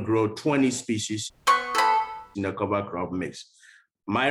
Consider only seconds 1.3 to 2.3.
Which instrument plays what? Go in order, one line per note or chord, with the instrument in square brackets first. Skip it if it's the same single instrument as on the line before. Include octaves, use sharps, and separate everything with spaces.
[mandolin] B3 C#6
A4 B5